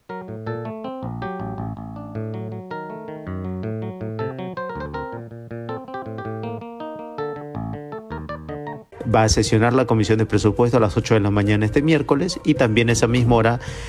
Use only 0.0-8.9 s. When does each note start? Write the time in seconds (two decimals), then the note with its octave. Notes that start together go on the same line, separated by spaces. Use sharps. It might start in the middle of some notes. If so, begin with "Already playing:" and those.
0.09 F#3 A#4
0.28 A2
0.46 A#2 A4
0.65 A3
0.84 C4
1.03 A#1
1.22 F#3 G4
1.40 A1
1.58 A1
1.77 A1
1.96 D4
2.15 A2
2.34 F#3
2.52 F#3
2.71 D#3 A#4
2.90 A3
3.08 D#3
3.27 F#2
3.44 F#3
3.63 A2
3.82 F#3
4.01 A2
4.19 C3 A4
4.39 F#3
4.57 F#3 C5
4.69 A#4
4.76 D2 C5
4.94 C4 A#4
5.12 A#2
5.31 A#2
5.51 A#2
5.69 C4 A4
5.88 C4
5.94 G4
6.06 A2
6.18 G4
6.25 A2
6.43 A#3
6.61 A#3
6.80 D#4
6.99 A#3
7.18 D3 A4
7.36 D3
7.55 A1
7.73 D3
7.92 A3 A4
8.11 D#2 A#4
8.29 D#2 D5
8.49 D3 D#5
8.67 A3 A#5